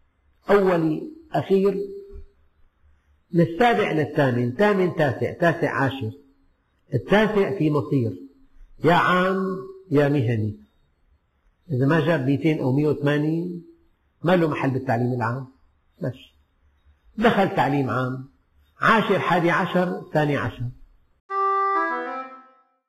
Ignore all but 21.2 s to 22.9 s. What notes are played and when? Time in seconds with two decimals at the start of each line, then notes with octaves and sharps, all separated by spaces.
21.30 G4
21.75 E4
21.90 B3
22.05 C4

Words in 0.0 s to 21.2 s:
أولي أخير من السابع للثامن ثامن تاسع تاسع عاشر التاسع في مصير. يا عام يا مهني. إذا ما جاب 200 أو 180 ما له محل بالتعليم العام. ماشي دخل تعليم عام. عاشر حادي عشر ثاني عشر.